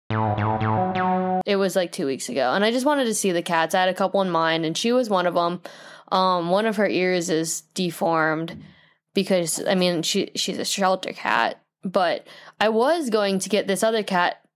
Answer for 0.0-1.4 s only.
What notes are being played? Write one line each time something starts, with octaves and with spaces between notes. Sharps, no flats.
A2
G#2
G#2
A2
A2
F#3
F#3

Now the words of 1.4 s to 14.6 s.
It was like two weeks ago. And I just wanted to see the cats. I had a couple in mind and she was one of them. Um, one of her ears is deformed because, I mean, she, she's a shelter cat. But I was going to get this other cat.